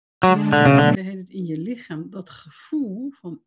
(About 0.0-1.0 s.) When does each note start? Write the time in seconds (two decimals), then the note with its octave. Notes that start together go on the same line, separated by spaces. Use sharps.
0.23 D3 F#3 G#3 D4
0.53 B2 D3 F#3 A3 D4
0.66 C#3
0.78 D3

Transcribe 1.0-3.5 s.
dan heet het in je lichaam, dat gevoel van